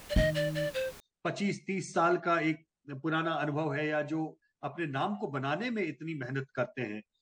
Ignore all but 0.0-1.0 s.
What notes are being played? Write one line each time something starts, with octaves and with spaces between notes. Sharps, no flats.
D5
D#3 D#5
D5
D5
C5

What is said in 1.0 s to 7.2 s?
25-30 साल का एक पुराना अनुभव है या जो अपने नाम को बनाने में इतनी मेहनत करते हैं,